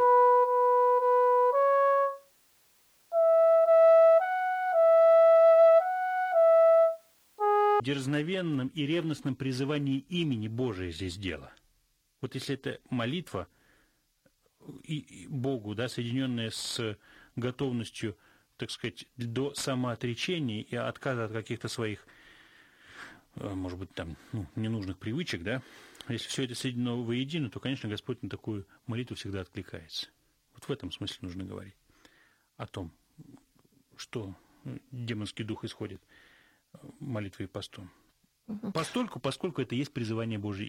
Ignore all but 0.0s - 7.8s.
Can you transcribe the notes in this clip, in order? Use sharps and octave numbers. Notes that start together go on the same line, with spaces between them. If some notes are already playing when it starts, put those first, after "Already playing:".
Already playing: B4
B4
B4
C#5
E5
E5
F#5
E5
F#5
E5
G#4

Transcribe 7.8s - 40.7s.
дерзновенном и ревностном призывании имени Божия здесь дело. Вот если это молитва и, и Богу, да, соединенная с готовностью, так сказать, до самоотречения и отказа от каких-то своих Э, может быть, там, ну, ненужных привычек, да, если все это соединено воедино, то, конечно, Господь на такую молитву всегда откликается. Вот в этом смысле нужно говорить о том, что демонский дух исходит молитвой и постом. Постольку, поскольку это есть призывание Божьего